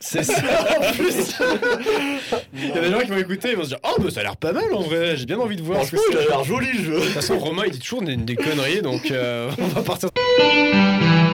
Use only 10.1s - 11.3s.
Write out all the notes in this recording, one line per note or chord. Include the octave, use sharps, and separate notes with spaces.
B4
D4
G3
E3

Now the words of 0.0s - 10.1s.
c'est ça en plus. Il y a des gens qui vont écouter, ils vont se dire Oh, mais ça a l'air pas mal en vrai, j'ai bien envie de voir. ce que Franchement, il c'est. a l'air joli le jeu. De toute façon, Romain il dit toujours des, des conneries, donc euh, on va partir